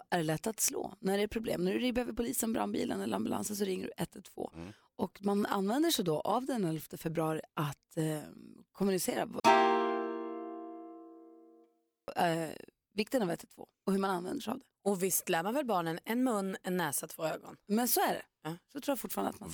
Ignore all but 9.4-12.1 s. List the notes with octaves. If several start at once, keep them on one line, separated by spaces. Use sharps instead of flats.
A#3 E4 F4 G4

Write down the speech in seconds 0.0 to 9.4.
Är det lätt att slå när det är problem. När du behöver polisen, brandbilen eller ambulansen så ringer du 112. Och man använder sig då av den 11 februari att eh, kommunicera